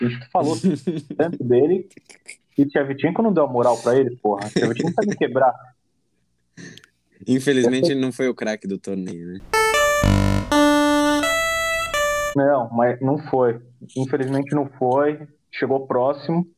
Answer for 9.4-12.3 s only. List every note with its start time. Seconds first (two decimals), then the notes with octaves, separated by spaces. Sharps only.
9.53 A4
9.74 D5
10.02 G1
10.52 D4
11.23 E5
11.94 D5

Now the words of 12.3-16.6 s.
Não, mas não foi. Infelizmente não foi. Chegou próximo.